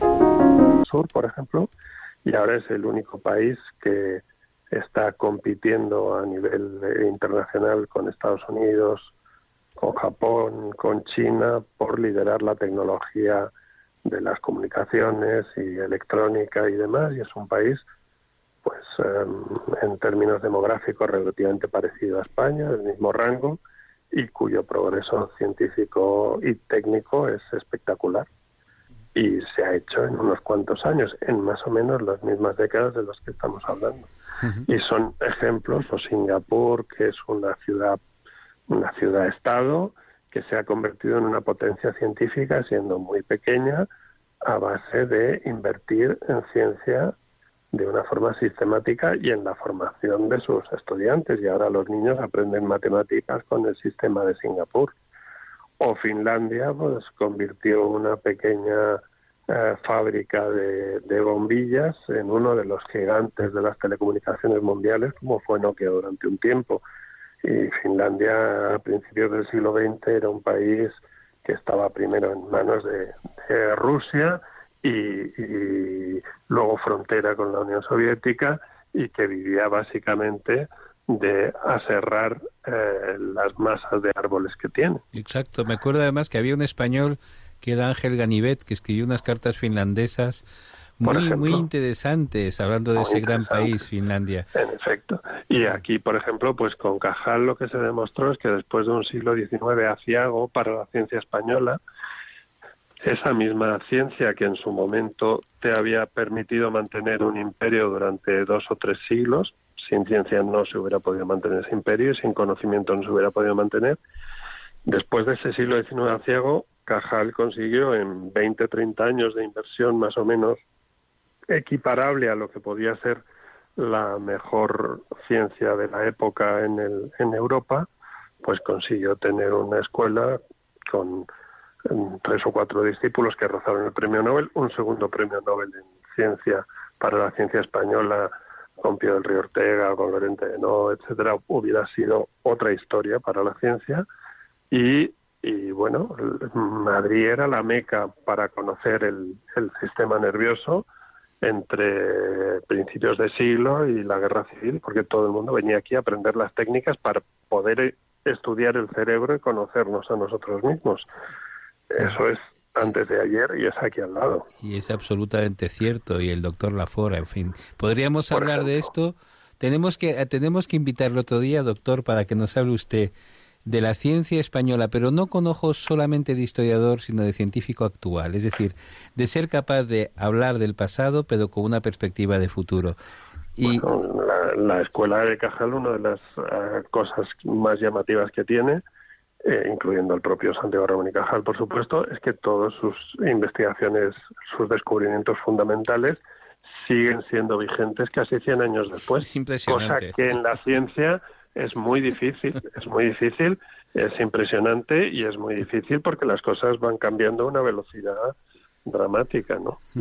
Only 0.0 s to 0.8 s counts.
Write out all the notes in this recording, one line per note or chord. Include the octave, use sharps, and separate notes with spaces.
F4 G#4
G#4
D#4 F#4
C#4 F4
C4 D#4